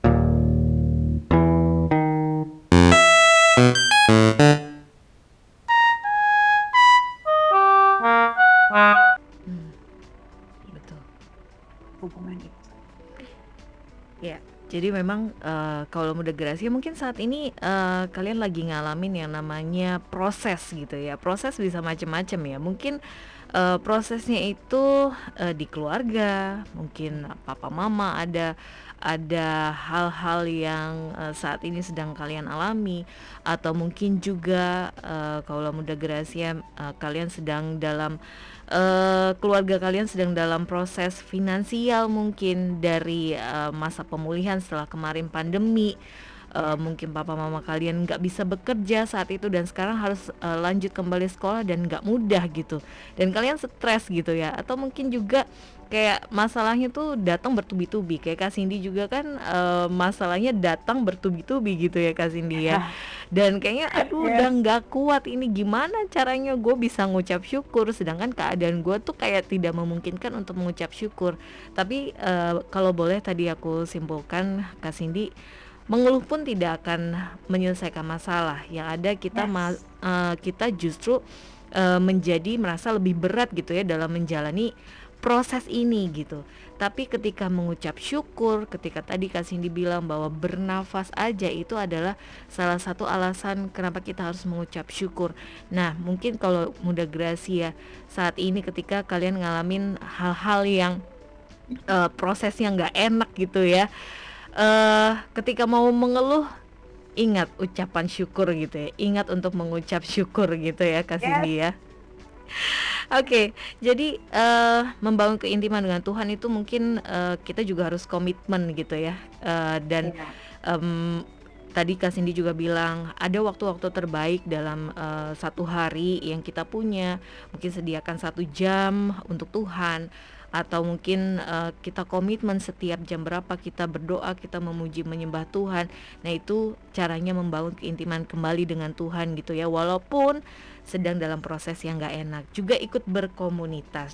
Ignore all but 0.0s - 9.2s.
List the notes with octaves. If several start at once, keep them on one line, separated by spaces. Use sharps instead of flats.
D#1 D#2 A#2
E2 E3
D#3
F2
E5
B2
G6
G#5
A2
D3
A#5
G#5
B5
D#5
G4
A#3
F#5
G#3
F#5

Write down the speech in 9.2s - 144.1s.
Hmm. Betul. hubungan itu. Jadi memang eh, kalau muda gerasi mungkin saat ini eh, kalian lagi ngalamin yang namanya proses gitu ya. Proses bisa macam-macam ya. Mungkin eh, prosesnya itu eh, di keluarga, mungkin papa mama ada ada hal-hal yang eh, saat ini sedang kalian alami atau mungkin juga eh, kalau muda Gracia eh, kalian sedang dalam eh, keluarga kalian sedang dalam proses finansial mungkin dari eh, masa pemulihan setelah kemarin pandemi. Eh, mungkin papa mama kalian nggak bisa bekerja saat itu dan sekarang harus eh, lanjut kembali sekolah dan nggak mudah gitu. Dan kalian stres gitu ya. Atau mungkin juga kayak masalahnya tuh datang bertubi-tubi. Kayak Kak Cindy juga kan eh, masalahnya datang bertubi-tubi gitu ya Kak Cindy ya. Dan kayaknya aduh Yes. udah nggak kuat ini. Gimana caranya gue bisa ngucap syukur? Sedangkan keadaan gue tuh kayak tidak memungkinkan untuk mengucap syukur. Tapi eh, kalau boleh tadi aku simpulkan Kak Cindy mengeluh pun tidak akan menyelesaikan masalah. Yang ada kita Yes. ma- eh, kita justru eh, menjadi merasa lebih berat gitu ya dalam menjalani proses ini gitu. Tapi ketika mengucap syukur, ketika tadi Kak Cindy bilang bahwa bernafas aja itu adalah salah satu alasan kenapa kita harus mengucap syukur. Nah, mungkin kalau muda Gracia saat ini ketika kalian ngalamin hal-hal yang eh, prosesnya nggak enak gitu ya. eh ketika mau mengeluh ingat ucapan syukur gitu ya. Ingat untuk mengucap syukur gitu ya Kak Yes. Cindy ya. Oke, jadi uh, membangun keintiman dengan Tuhan itu mungkin uh, kita juga harus komitmen gitu ya. Uh, dan. Iya. um, tadi Kak Cindy juga bilang ada waktu-waktu terbaik dalam uh, satu hari yang kita punya. Mungkin sediakan satu jam untuk Tuhan atau mungkin uh, kita komitmen setiap jam berapa kita berdoa, kita memuji menyembah Tuhan. Nah, itu caranya membangun keintiman kembali dengan Tuhan gitu ya. Walaupun sedang dalam proses yang gak enak, juga ikut berkomunitas.